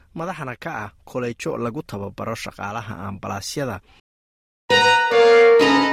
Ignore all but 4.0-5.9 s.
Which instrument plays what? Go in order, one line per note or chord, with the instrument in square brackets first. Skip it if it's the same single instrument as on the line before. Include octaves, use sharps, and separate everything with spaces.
[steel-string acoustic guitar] B4 [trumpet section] F#5 A#5
[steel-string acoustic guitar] B3 [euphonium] A#4 [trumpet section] C#5 D5 F5
[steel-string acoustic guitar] D2 C#4 A#5 [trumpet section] A4 B4 D#5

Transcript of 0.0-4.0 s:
madaxna ka ah koleejo lagu tababaro shaqaalaha ambalaasyada